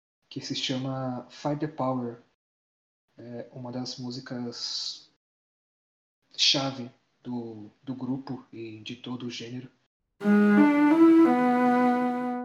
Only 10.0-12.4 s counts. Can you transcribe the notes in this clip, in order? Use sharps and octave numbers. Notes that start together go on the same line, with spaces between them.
G#3
D4
E4
B3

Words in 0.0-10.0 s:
que se chama Fight the Power. É uma das músicas chave do, do grupo e de todo o gênero.